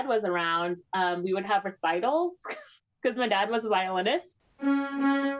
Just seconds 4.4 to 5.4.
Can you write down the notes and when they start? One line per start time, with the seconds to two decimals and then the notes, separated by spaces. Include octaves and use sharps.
4.62 C#4
5.00 C#4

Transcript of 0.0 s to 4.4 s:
was around, um, we would have recitals because my dad was a violinist.